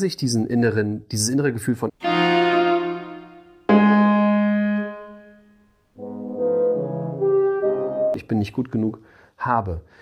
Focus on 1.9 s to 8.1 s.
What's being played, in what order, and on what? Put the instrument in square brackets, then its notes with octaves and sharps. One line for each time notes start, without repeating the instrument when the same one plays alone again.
[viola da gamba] F3 D#4 F#4 [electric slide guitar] F4
[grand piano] G#3
[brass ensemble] G#2 B3
F3 A3 B3 D#4 E4 B4
G#2 C#3 E3
G4
C#2 G#2 C3 G#3 D#5